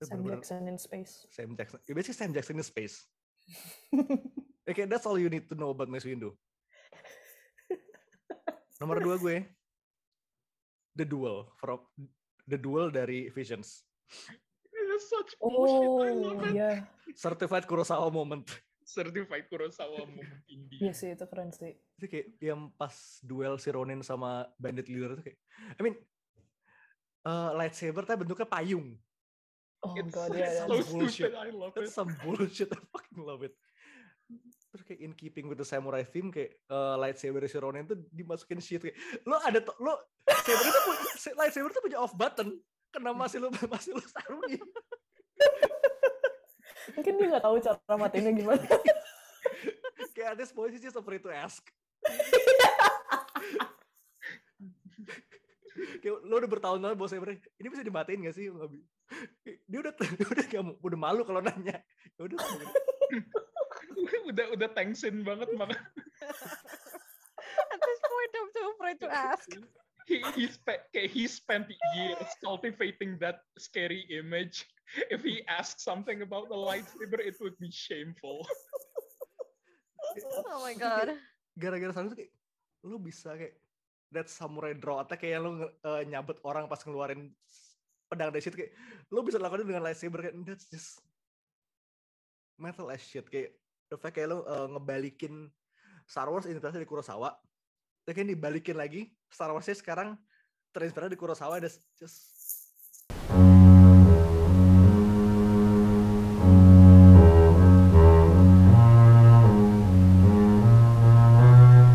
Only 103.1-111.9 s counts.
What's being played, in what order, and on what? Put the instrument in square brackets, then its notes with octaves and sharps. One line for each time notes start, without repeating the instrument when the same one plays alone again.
[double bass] F#2
E2
F#2
G#2
F#2
E2
F#2
E2
F#2
A#2
G#2
F#2
G#2
A#2
A#2
B2